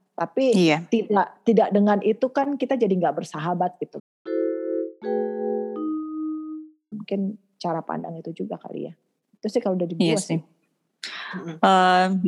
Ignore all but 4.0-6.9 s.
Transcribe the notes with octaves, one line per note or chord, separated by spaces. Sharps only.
E4 F#4 A4 C5
A3 F#4 G#4 B4 G5
D#4